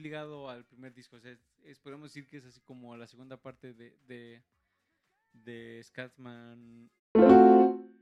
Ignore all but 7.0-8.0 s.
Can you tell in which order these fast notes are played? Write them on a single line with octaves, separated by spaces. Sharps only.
A3 F4 C5 C4 F#4